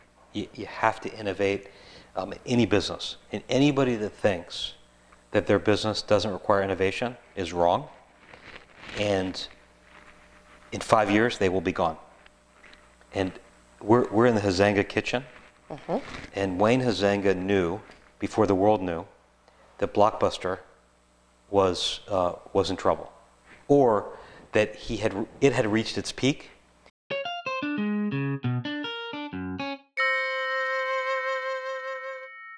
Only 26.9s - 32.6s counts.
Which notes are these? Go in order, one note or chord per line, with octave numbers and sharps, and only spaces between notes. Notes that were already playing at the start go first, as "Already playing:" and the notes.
C#5
F5
C5
D4
G#3
C#3
B2
D4
A#4
D4
F#2
C#4
C5 E6 A#6 C#7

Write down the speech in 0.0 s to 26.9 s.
You, you have to innovate um, in any business. And anybody that thinks that their business doesn't require innovation is wrong. And in five years, they will be gone. And we're, we're in the Huizenga kitchen. And Wayne Huizenga knew, before the world knew, that Blockbuster was, uh, was in trouble. Or that he had, it had reached its peak.